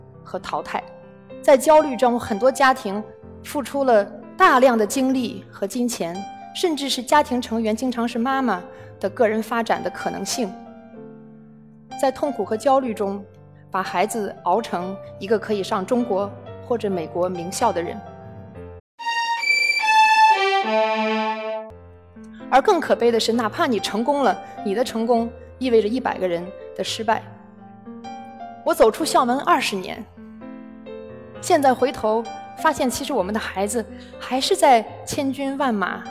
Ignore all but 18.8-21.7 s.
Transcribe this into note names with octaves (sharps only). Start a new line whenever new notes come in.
A#5
D7
A5
G4
A3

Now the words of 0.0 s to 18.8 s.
和淘汰。在焦虑中，很多家庭付出了大量的精力和金钱，甚至是家庭成员经常是妈妈的个人发展的可能性。在痛苦和焦虑中，把孩子熬成一个可以上中国或者美国名校的人。